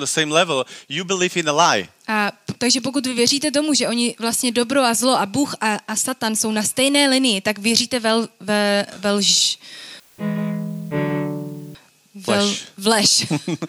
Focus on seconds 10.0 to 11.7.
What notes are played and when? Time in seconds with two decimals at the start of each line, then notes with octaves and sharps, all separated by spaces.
10.19 E3 G#3
10.91 D3 F#3